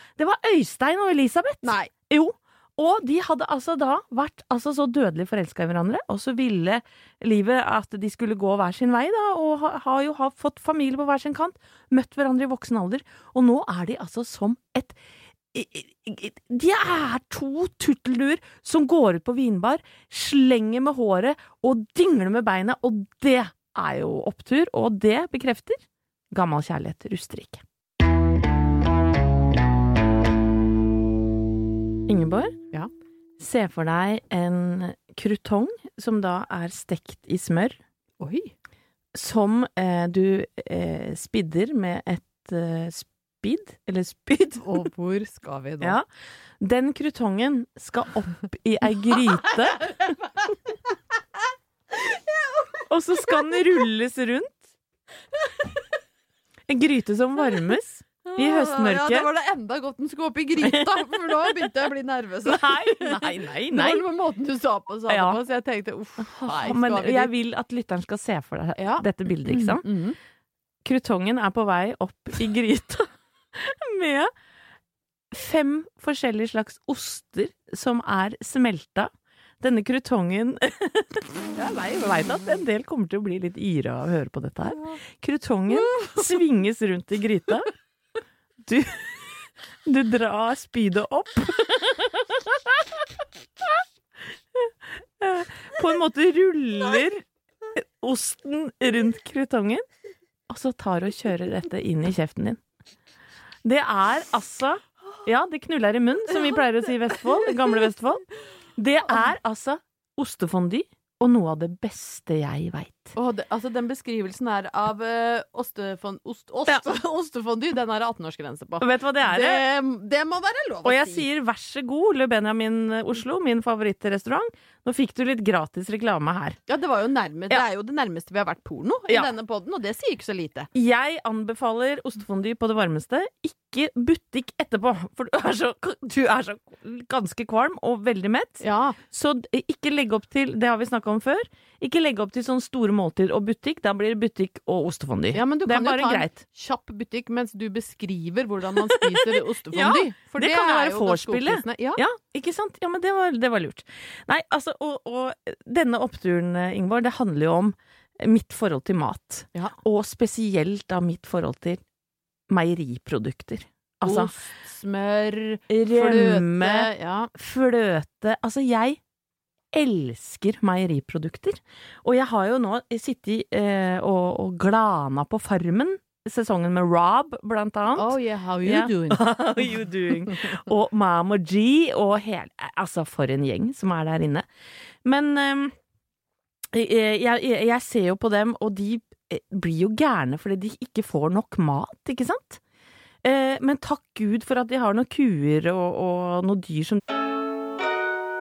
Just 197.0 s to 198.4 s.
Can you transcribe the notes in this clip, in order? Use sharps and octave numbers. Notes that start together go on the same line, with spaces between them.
A3 C#4 A4
F#4 A#4 D#5 F#5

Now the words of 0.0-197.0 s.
Det var Øystein og Elisabeth. Nei. Jo. Og de hadde altså da vært altså så dødelig forelska i hverandre, og så ville livet at de skulle gå hver sin vei, da, og ha- jo ha, fått familie på hver sin kant, møtt hverandre i voksen alder, og nå er de altså som et De er to tuttelduer som går ut på vinbar, slenger med håret og dingler med beinet, og det er jo opptur, og det bekrefter gammel kjærlighet ruster ikke. Ingeborg, Ja. se for deg en krutong som da er stekt i smør, Oi. som eh, du eh, spidder med et eh, spidd, eller spyd. Og hvor skal vi nå? Ja. Den krutongen skal opp i ei gryte. Og så skal den rulles rundt. En gryte som varmes i Ja, høstmørket. det var det enda godt den skulle opp i gryta, for nå begynte jeg å bli nervøs. Nei, nei, nei. Det var måten du sa på, sa Ja. det på, så jeg tenkte uff, nei, skal Men jeg vil at lytteren skal se for deg Ja. dette bildet, ikke sant? Mm, -hmm. Krutongen er på vei opp i gryta med fem forskjellige slags oster som er smelta. Denne krutongen Jeg veit at en del kommer til å bli litt yra av å høre på dette her. Krutongen svinges rundt i gryta. Du, du drar spydet opp. På en måte ruller osten rundt krutongen, og så tar og kjører dette inn i kjeften din. Det er altså Ja, det knuller i munnen, som vi pleier å si i Vestfold. Gamle Vestfold. Det er altså ostefondy og noe av det beste jeg veit. Åh, det, altså Den beskrivelsen her av uh, ostefond, ost, ost, ostefondy, den er det 18-årsgrense på. Vet du hva det er? Det, det må være lov å Og jeg si. sier vær så god, Le Benjamin Oslo, min favorittrestaurant. Nå fikk du litt gratis reklame her. Ja, det, nærme, det er jo det nærmeste vi har vært porno i Ja. denne poden, og det sier ikke så lite. Jeg anbefaler ostefondy på det varmeste, ikke butikk etterpå. For du er så, du er så ganske kvalm og veldig mett. Ja, Så ikke legg opp til, det har vi snakka om før, ikke legge opp til sånne store måltider og butikk. Da blir det butikk og ostefondy. ja men du det kan jo ta greit. en kjapp butikk mens du beskriver hvordan man spiser ostefondy. for det kan jo være vorspielet. Ja. Ja, ikke sant? Ja, men det var, det var lurt. Nei, altså, og, og denne oppturen, eh, det handler jo om mitt forhold til mat. Ja. Og spesielt da mitt forhold til meieriprodukter. Altså Ost, smør, rømme, fløte ja. fløte Altså, jeg elsker meieriprodukter. Og jeg har jo nå sittet eh, og, og glana på Farmen, sesongen med Rob, blant annet. Oh yeah, how you yeah. doing? How you doing? og Mama G og hele Altså, for en gjeng som er der inne. Men ehm, jeg, jeg, jeg ser jo på dem, og de eh, blir jo gærne fordi de ikke får nok mat, ikke sant? Eh, men takk Gud for at de har noen kuer og, og noen dyr som